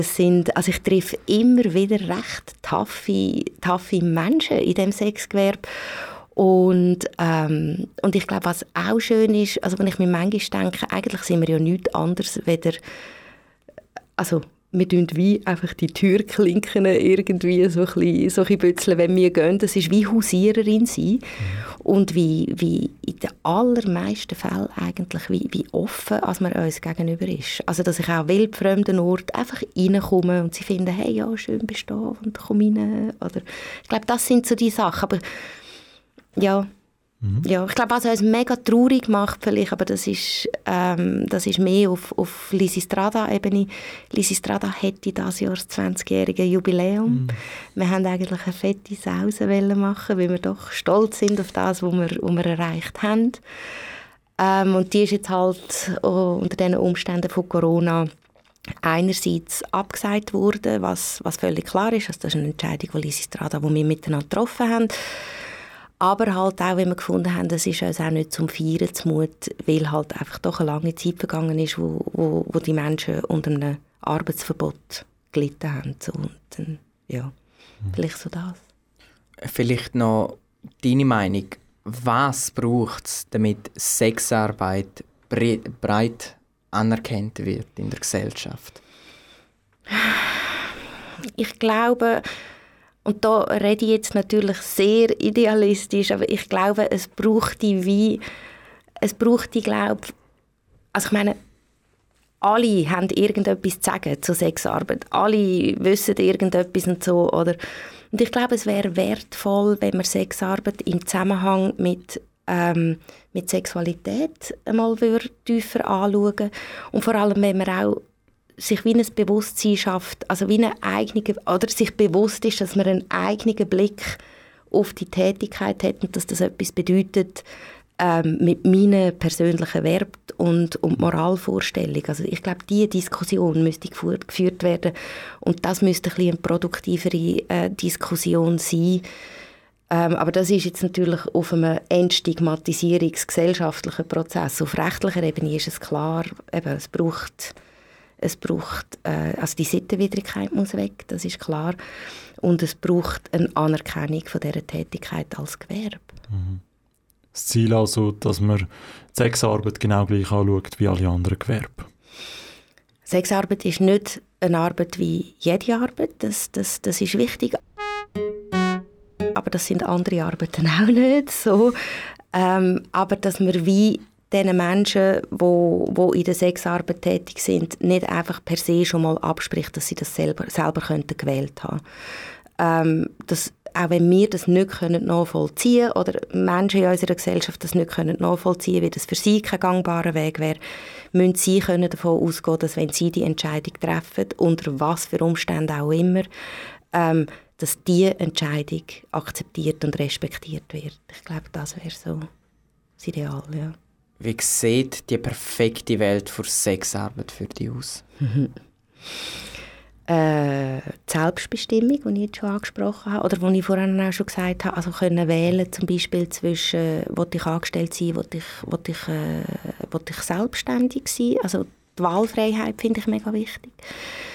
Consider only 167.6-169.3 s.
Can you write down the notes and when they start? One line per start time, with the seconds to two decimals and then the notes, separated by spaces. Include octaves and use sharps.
167.78 G#4
168.15 G#3
168.52 F#3 F#4
169.20 G#3